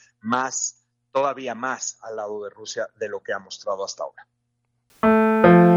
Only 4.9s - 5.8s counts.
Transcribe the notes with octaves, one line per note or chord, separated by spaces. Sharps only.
A3
F3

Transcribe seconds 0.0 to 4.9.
más todavía más al lado de Rusia de lo que ha mostrado hasta ahora.